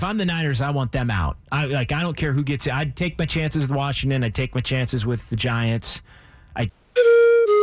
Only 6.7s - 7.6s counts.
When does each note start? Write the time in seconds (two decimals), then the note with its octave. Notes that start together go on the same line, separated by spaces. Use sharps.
6.96 B4
7.04 A#4
7.47 G#4